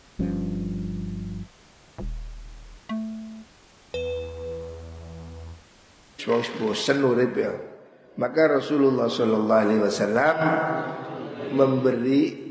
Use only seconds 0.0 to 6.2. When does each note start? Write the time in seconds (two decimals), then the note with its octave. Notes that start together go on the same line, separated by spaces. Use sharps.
0.19 G1 G2 F3 C#4
1.98 D#1
2.89 A3
3.94 E2 B4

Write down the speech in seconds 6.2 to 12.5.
bosan urip ya. Maka Rasulullah Shallallahu Alaihi Wasallam memberi